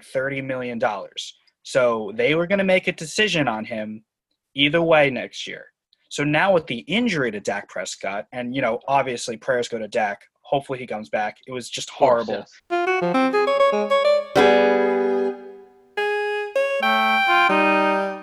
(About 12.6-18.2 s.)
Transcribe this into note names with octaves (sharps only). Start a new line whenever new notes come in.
F4
F#4
F3
C4
G#4
C#5
C#5
G#3
C#5
D5
G3 B3 G#4
G#4
C#5
A3 G5
F4
G3 D#4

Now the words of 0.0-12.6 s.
$30 million. So they were going to make a decision on him either way next year. So now with the injury to Dak Prescott, and you know, obviously prayers go to Dak. Hopefully he comes back. It was just horrible yes.